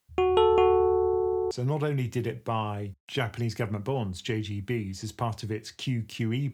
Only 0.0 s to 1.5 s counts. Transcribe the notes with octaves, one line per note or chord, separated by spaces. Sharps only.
F#4
A4
F#4